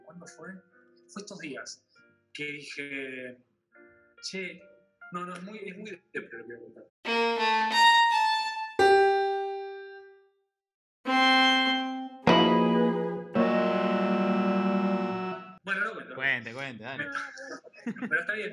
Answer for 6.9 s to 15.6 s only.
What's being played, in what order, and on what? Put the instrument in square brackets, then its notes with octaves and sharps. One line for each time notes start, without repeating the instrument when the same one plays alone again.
[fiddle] A#3
A3
A#5
A5
[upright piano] G4
[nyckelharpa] C4 C6
[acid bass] F3 [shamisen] F#3 E4 [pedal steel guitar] A#3 D#5 B5 [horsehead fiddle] G#4 B4
[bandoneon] A#2 [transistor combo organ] F#3 E5 [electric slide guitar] G3 D#5 [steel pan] A#3 C#5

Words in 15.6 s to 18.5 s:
Bueno, no cuento. no Cuente, cuente, dale. Pero está bien.